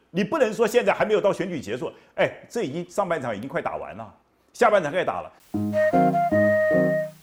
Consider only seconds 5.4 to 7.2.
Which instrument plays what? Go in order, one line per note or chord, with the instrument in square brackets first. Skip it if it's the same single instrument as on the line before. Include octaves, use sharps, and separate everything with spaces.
[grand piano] G#2
[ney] D#5
[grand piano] D#3 F#3 C4 [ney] F5
[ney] F5
[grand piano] G#2 [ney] D#5
[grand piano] D#3 F#3 C4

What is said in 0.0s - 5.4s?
你不能说现在还没有到选举结束，哎，这已经上半场已经快打完了，下半场该打了。